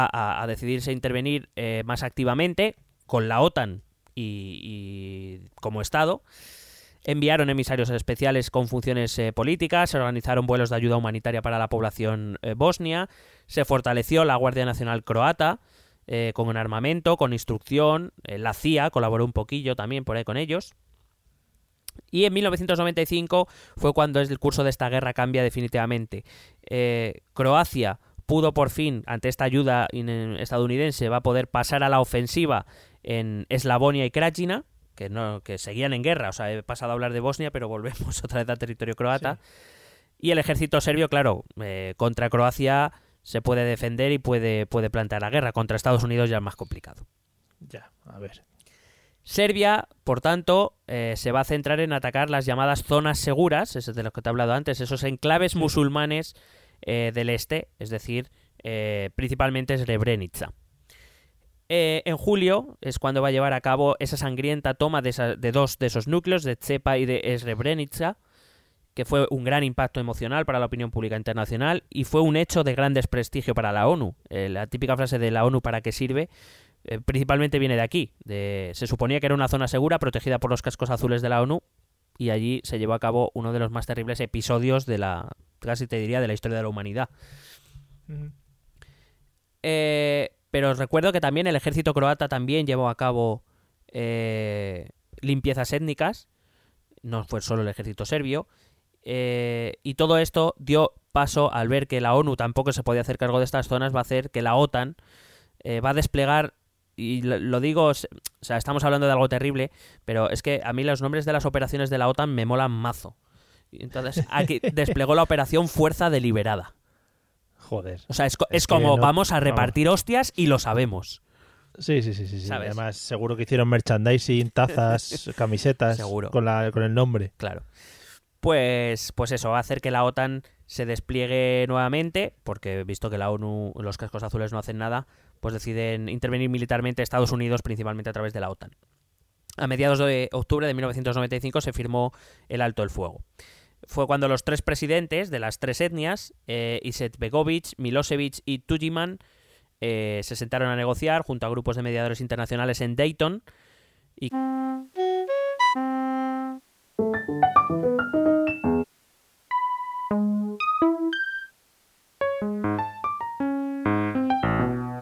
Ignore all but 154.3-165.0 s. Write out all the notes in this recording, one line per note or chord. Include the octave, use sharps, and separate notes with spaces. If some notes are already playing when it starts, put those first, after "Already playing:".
C4
F#4
C#5
B5
C4
A3
A6
D3
F#5
D6
E3
B3
F6
D#4
D#4
E7
E2
B5
G#3
D#6
E4
G6
C#5
G#3
G#2
A5
D6
A#5
C#4
G#2
C4
G5
A1
B2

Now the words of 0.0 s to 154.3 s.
a, a decidirse intervenir eh, más activamente con la OTAN y, y como Estado. Enviaron emisarios especiales con funciones eh, políticas, se organizaron vuelos de ayuda humanitaria para la población eh, bosnia, se fortaleció la Guardia Nacional Croata eh, con armamento, con instrucción, la CIA colaboró un poquillo también por ahí con ellos. Y en 1995 fue cuando el curso de esta guerra cambia definitivamente. Croacia pudo por fin, ante esta ayuda estadounidense, va a poder pasar a la ofensiva en Eslavonia y Krajina, que, no, que seguían en guerra. O sea, he pasado a hablar de Bosnia, pero volvemos otra vez al territorio croata. Y el ejército serbio, claro, eh, contra Croacia se puede defender y puede, puede plantear la guerra. Contra Estados Unidos ya es más complicado. Ya, a ver. Serbia, por tanto, eh, se va a centrar en atacar las llamadas zonas seguras, es de lo que te he hablado antes, esos enclaves musulmanes eh, del este, es decir, principalmente Srebrenica. Eh, en julio es cuando va a llevar a cabo esa sangrienta toma de, esa- de dos de esos núcleos, de Tsepa y de Srebrenica, que fue un gran impacto emocional para la opinión pública internacional y fue un hecho de gran desprestigio para la ONU. Eh, la típica frase de la ONU para qué sirve eh, principalmente viene de aquí. De, se suponía que era una zona segura protegida por los cascos azules de la ONU y allí se llevó a cabo uno de los más terribles episodios de la, casi te diría, de la historia de la humanidad. Eh, pero os recuerdo que también el ejército croata también llevó a cabo eh, limpiezas étnicas, no fue solo el ejército serbio, eh, y todo esto dio paso al ver que la ONU tampoco se podía hacer cargo de estas zonas, va a hacer que la OTAN eh, va a desplegar, y lo, digo, o sea, estamos hablando de algo terrible, pero es que a mí los nombres de las operaciones de la OTAN me molan mazo. Entonces, aquí desplegó la operación Fuerza Deliberada. Joder. O sea, es, Es como no- vamos a repartir hostias y lo sabemos. Sí, sí, sí, sí. sí. ¿Sabes? Además, seguro que hicieron merchandising, tazas, camisetas Seguro. Con, la, con el nombre. Claro. Pues, pues eso, va a hacer que la OTAN se despliegue nuevamente, porque visto que la ONU, los cascos azules no hacen nada, pues deciden intervenir militarmente Estados Unidos, principalmente a través de la OTAN. A mediados de octubre de 1995 se firmó el alto el fuego. Fue cuando los tres presidentes de las tres etnias, eh, Izetbegovic, Milosevic y Tujiman, eh, se sentaron a negociar junto a grupos de mediadores internacionales en Dayton, y